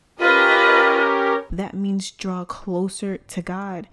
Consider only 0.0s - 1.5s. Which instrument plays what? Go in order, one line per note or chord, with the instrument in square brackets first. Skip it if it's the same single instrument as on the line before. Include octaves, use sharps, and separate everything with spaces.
[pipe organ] C#4 G4 A#4 [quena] F4 [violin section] B4 D#5